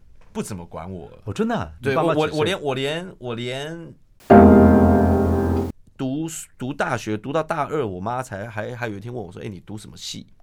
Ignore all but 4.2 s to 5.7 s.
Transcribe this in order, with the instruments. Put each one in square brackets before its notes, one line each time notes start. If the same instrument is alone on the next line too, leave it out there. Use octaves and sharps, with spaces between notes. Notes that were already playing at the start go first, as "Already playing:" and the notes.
[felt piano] F1 E2 G#3 A#3 G4 F5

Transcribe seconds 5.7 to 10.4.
读读大学读到大二，我妈才还还有一天问我说：“哎，你读什么系？”